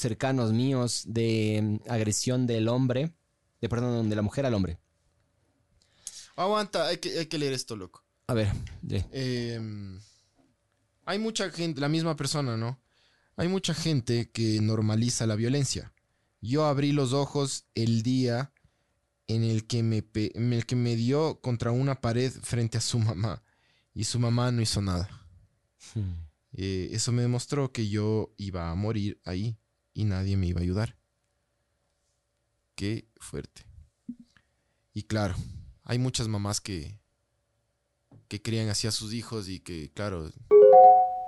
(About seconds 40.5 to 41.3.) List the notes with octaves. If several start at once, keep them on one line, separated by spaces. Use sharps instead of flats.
G#4
C5
F#5
F#5